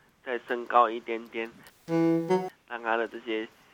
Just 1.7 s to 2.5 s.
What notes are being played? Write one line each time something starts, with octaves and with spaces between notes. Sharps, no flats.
E3
F#3